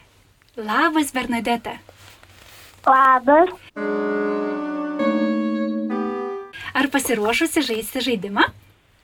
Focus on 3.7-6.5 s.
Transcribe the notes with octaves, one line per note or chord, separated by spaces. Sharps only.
F#3 G#3 C#4 D4
A3 A#3 D#4 C#5
B3 G4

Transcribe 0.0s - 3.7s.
Labas, Bernadeta. Labas.